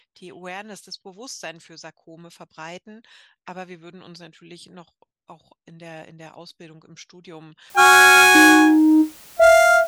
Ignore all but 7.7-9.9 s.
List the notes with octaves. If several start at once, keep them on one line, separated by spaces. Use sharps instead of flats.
F#4 G#5 F6
D#4
E5 F5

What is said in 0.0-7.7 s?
die Awareness, das Bewusstsein für Sarkome verbreiten. Aber wir würden uns natürlich noch auch in der, in der Ausbildung im Studium